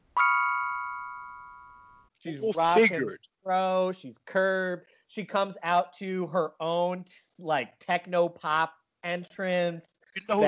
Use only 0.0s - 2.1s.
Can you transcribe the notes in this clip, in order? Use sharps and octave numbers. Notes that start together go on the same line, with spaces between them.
B5 C#6 D#6 F6 C#7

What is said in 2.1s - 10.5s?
She's Full rocking figured. the fro. She's curved. She comes out to her own like techno pop entrance. You know